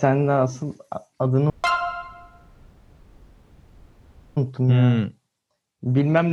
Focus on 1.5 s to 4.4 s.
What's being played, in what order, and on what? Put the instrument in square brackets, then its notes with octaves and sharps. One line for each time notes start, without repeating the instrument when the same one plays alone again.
[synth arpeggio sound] F5 E6 [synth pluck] C6 F6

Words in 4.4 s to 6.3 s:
unuttum ya. Bilmem